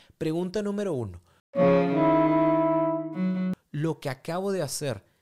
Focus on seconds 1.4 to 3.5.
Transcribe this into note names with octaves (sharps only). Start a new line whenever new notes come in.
C#3 F3 C#5
D#3 E4
E4
F#3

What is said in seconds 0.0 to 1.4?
Pregunta número uno,